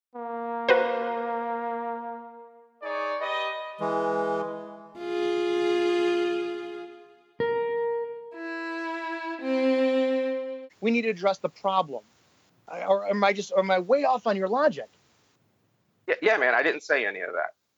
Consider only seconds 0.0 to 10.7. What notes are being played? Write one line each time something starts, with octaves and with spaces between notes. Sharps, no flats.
A#3
F#4 B4 C5
D#4 G#4 C#5 D5
G4 B4 D#5
E3 G#3
F4 G#4
A#4
E4
C4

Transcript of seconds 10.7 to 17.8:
We need to address the problem. Or am I just or am I way off on your logic? Yeah, yeah, man. I didn't say any of that.